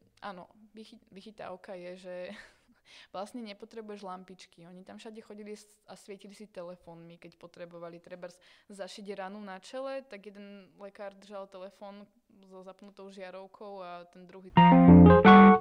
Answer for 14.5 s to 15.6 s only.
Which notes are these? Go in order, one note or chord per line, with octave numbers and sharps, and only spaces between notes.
F3 A#5
C4
F2 D4
G#4 C5
G3 F4 A4 F#5 C#6